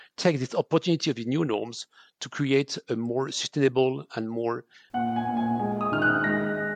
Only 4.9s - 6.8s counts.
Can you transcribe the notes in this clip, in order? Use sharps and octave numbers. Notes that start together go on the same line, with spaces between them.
A#2 F#5
G#5
A#2
G#5
G#3 G#5
D#6
D#3 F6
F#6
G#3 A#6